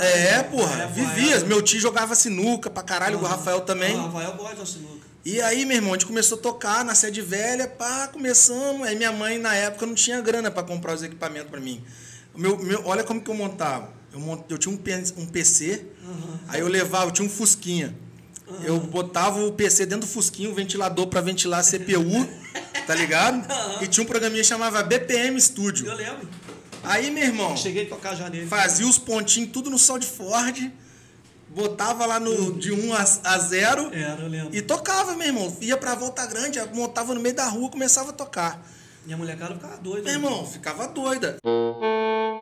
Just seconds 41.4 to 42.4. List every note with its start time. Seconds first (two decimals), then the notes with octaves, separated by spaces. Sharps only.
41.46 A#2
41.82 A3